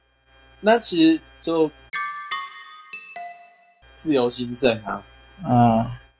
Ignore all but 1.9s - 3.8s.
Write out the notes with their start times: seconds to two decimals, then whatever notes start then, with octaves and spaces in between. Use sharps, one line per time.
1.93 D6 G6 A6 C7 C#7
2.31 C#6 D#6 A#6 C7
2.93 E7
3.16 F5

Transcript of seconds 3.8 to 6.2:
自由心证啊。嗯，